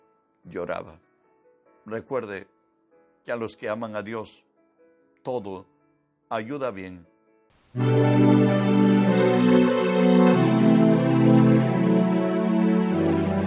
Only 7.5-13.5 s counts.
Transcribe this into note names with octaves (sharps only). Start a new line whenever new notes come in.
B2 G3 D4 A4
F#3 B3 F#4 A4 C5
C3 E3 A3 C4 E4
F#3 A3 E4
F#2 E3 G3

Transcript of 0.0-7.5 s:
lloraba. Recuerde que a los que aman a Dios, todo ayuda bien.